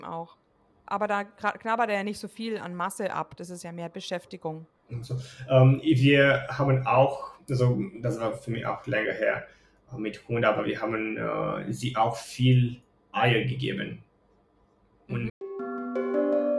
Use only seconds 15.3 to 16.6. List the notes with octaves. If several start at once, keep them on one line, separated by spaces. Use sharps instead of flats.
G4
B3
B3
G4 C5
D4 D5
B3 D5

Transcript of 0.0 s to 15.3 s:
ihm auch. Aber da knabbert er ja nicht so viel an Masse ab. Das ist ja mehr Beschäftigung. Also, ähm, wir haben auch, also das war für mich auch länger her äh, mit Hund, aber wir haben äh, sie auch viel Eier gegeben und mhm.